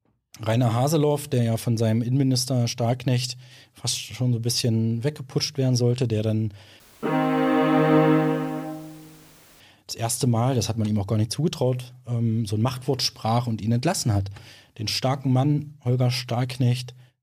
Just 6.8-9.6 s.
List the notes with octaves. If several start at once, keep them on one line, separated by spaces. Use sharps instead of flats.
D#3 C4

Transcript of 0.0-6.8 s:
Rainer Haseloff, der ja von seinem Innenminister Stahlknecht fast schon so ein bisschen weggeputscht werden sollte, der dann